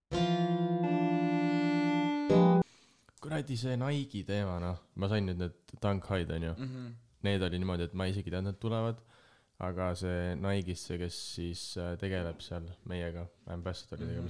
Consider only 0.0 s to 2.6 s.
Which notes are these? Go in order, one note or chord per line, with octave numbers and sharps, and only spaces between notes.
E3 F3 F4
D4
F3 G#3 A#3 G4 B4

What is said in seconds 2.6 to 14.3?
kuradi see Nike'i teema, noh, ma sain nüüd need Dunk High'd onju mm, -hmm. need oli niimoodi, et ma isegi ei teadnud, et tulevad, aga see Nike'isse, kes siis äh, tegeleb seal meiega, ambassadoridega mm, -hmm.